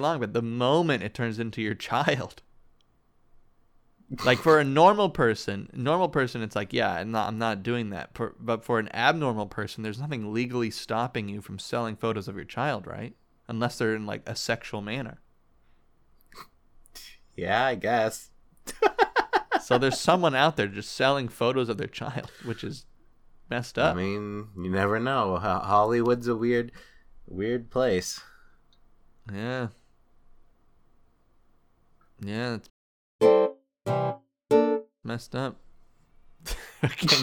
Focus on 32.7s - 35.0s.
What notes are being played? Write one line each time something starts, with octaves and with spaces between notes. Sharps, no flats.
G3 C4 E4 A4 C5
C3 E3 G3
A#3 D4 A4